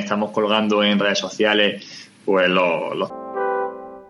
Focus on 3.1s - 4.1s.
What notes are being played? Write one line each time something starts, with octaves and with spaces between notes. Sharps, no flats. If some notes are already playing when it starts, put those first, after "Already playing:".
Already playing: A2 G3 C4
G4 B4